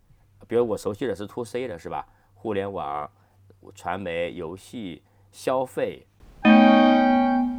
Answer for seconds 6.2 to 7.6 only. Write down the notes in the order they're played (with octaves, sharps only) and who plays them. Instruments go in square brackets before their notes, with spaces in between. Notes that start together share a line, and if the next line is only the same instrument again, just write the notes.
[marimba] A3 [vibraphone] B3 [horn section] C#4 G5 [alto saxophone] D#4